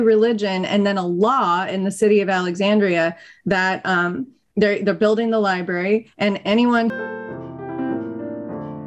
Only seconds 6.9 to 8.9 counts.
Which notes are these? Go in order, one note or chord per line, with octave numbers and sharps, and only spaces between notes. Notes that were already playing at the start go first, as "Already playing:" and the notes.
Already playing: A#2 G3 A#3 C5
A4
F2 C3 E3
G4
E4
C4
A2 F3 A#3
D4
F2 D3 A3